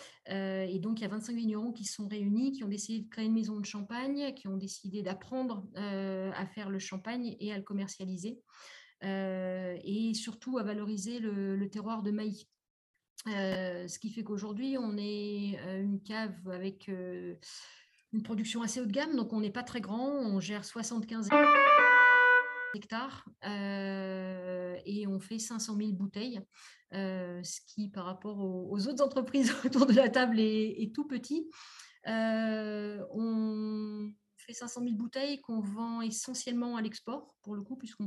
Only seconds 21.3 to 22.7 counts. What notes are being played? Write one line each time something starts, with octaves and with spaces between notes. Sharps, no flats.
D4
D5
C#5
D5
B4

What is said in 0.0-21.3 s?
Euh, et donc, il y a 25 vignerons qui sont réunis, qui ont décidé de créer une maison de champagne, qui ont décidé d'apprendre à faire le champagne et à le commercialiser. et surtout à valoriser le, terroir de maïs. ce qui fait qu'aujourd'hui, on est une cave avec une production assez haut de gamme, donc on n'est pas très grand, on gère 75